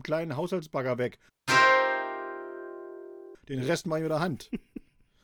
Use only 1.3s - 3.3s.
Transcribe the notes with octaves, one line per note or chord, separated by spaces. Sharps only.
D#4 F4 G4 A#4 C5 E5